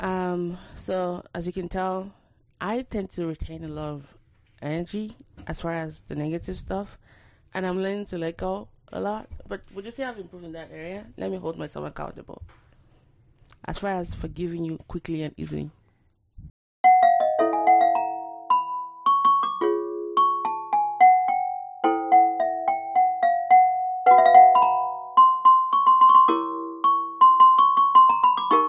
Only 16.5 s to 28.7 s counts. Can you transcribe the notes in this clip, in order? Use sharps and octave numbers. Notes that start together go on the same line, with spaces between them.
F#5
F5
D#5
E4 A4 C#5 E5
G#5
F#5
F5
A#5
B5
C#6
C#6
D6
F4 G#4 C#5
C#6
A5
G#5
F#5
G5
E4 A4 C5 G5
F#5
E5
G5
F#5
F5
F#5
F#4 B4 F#5
E5
F5
F#5
B5
A#5
C6
C6
C#6
C6
C6
C#6
C6
E4 G4 A#4 C#5 D6
C#6
C6
C6
C#6
C#6
C6
A#5
B5
D6
D#4 G4 A#4 C#6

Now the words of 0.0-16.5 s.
Um. So as you can tell, I tend to retain a lot of energy as far as the negative stuff, and I'm learning to let go a lot. But would you say I've improved in that area? Let me hold myself accountable. As far as forgiving you quickly and easily.